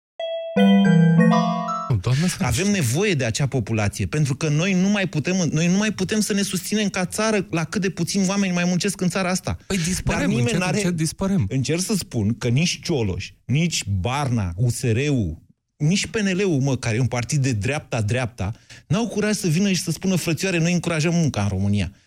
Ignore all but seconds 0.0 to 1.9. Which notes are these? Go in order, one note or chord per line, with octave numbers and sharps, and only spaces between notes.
E5
G3 B4 F5 B6 G7
E3 A#4 G6
F3 A3 B4 A#6
E5 F5 B5 C#6 D6
E6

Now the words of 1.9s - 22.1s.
Nu, doamne, Avem nevoie de acea populație, pentru că noi nu mai putem, noi nu mai putem să ne susținem ca țară la cât de puțini oameni mai muncesc în țara asta. Păi dispărem, încet, încet dispărem. Încerc să spun că nici Cioloș, nici Barna, USR-ul, nici PNL-ul, mă, care e un partid de dreapta-dreapta, n-au curaj să vină și să spună, frățioare, noi încurajăm munca în România.